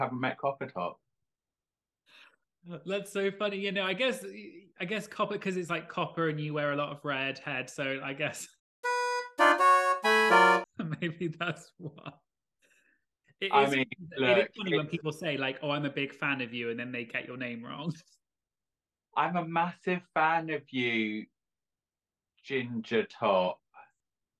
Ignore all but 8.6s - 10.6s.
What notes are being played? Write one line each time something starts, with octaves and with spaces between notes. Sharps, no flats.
B4
D4 D#4 F4 D5
F#4 C#5
A3 G#5 B5
F#3 F4 A#4 D5